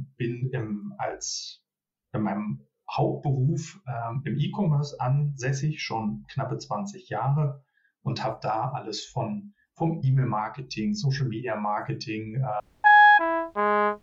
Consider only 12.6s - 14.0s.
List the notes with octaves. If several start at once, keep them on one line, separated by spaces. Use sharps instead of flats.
G#5
E4
G#3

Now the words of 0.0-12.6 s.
bin im, als in meinem Hauptberuf äh, im E-Commerce ansässig, schon knappe 20 Jahre und habe da alles von vom E-Mail-Marketing, Social-Media-Marketing äh,